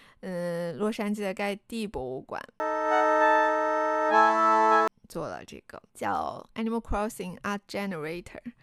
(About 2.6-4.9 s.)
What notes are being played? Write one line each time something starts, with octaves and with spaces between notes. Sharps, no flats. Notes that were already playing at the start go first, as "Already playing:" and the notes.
Already playing: D#4 A4
F#5
A5
A3 E4 A4 G#5
G#5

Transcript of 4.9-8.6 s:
做了这个叫 Animal Crossing Art Generator，